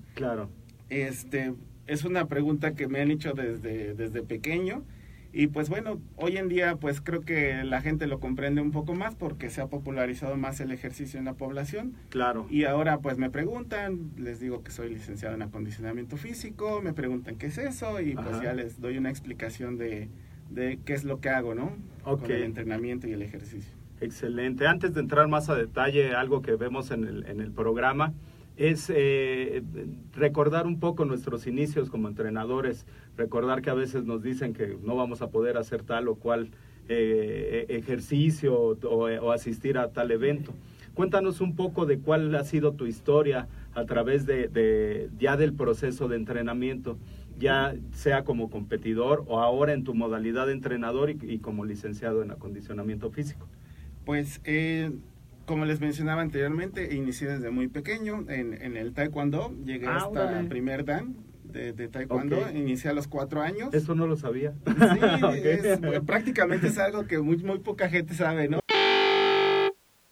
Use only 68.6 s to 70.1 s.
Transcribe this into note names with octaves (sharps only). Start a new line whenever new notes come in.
G4 A4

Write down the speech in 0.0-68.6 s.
Claro. Este, es una pregunta que me han hecho desde, desde pequeño y pues bueno, hoy en día pues creo que la gente lo comprende un poco más porque se ha popularizado más el ejercicio en la población Claro. y ahora pues me preguntan, les digo que soy licenciado en acondicionamiento físico, me preguntan qué es eso y pues ya les doy una explicación de, de qué es lo que hago, ¿no? Ok. Con el entrenamiento y el ejercicio. Excelente. Antes de entrar más a detalle, algo que vemos en el, en el programa es eh, recordar un poco nuestros inicios como entrenadores, recordar que a veces nos dicen que no vamos a poder hacer tal o cual eh, ejercicio o, asistir a tal evento. Cuéntanos un poco de cuál ha sido tu historia a través de, ya del proceso de entrenamiento, ya sea como competidor o ahora en tu modalidad de entrenador y, y como licenciado en acondicionamiento físico. Pues eh, como les mencionaba anteriormente, inicié desde muy pequeño en, en el taekwondo, llegué Ah, hasta órale. primer dan de, de taekwondo, inicié a los cuatro años. Eso no lo sabía. Sí, es- prácticamente es algo que muy, muy poca gente sabe, ¿no?